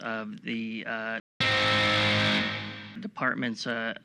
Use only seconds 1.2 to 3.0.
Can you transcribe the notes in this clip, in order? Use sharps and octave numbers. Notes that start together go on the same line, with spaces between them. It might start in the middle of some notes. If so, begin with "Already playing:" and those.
G#2 C4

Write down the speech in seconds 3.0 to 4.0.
department's uh,